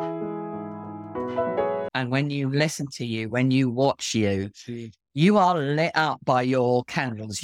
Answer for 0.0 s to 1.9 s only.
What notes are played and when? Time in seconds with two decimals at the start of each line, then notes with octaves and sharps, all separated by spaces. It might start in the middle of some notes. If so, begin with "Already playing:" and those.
Already playing: E3 E4 G#4
0.21 G#3
0.53 G#2
0.84 G#2
1.15 B2 F#4 B4
1.36 B4 E5
1.47 F#3
1.57 G#4 C#5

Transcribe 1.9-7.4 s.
And when you listen to you, when you watch you, you are lit up by your candles.